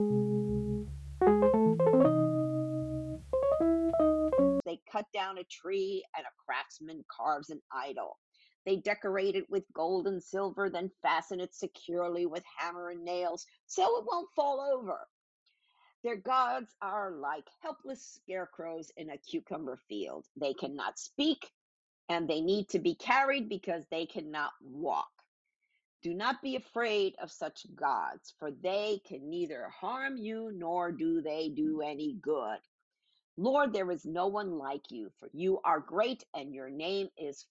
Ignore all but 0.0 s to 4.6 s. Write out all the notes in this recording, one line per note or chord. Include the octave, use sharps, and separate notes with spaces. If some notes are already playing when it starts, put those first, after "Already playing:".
Already playing: G#3 G#4
C3
C#2
C#2
F#4
G#3 G#4
C5
A3 A4
E3
C5
A4
C4 C5
C#5
C3 D#4 D#5
C3
C#2
C#2
C5
C#5
D#5
C#2 E4 E5
E5
C#2 D#4 D#5
C5
F#3 C#4 C#5